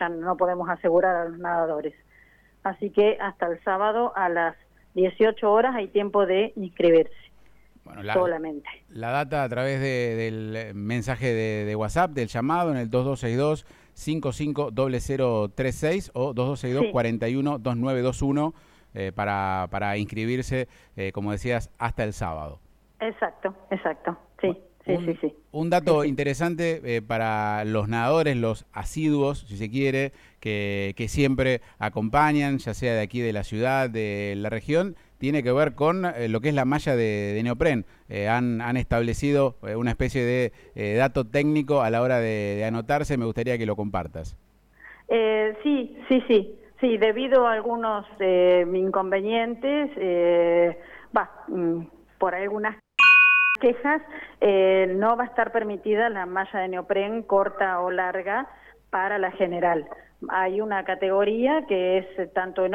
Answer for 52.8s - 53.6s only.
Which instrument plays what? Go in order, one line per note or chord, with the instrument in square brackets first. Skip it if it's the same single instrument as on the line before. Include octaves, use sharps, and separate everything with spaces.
[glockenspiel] C#6 F#6 D#7 F7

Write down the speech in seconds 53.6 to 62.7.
quejas, eh, no va a estar permitida la malla de neopren corta o larga para la general. Hay una categoría que es tanto en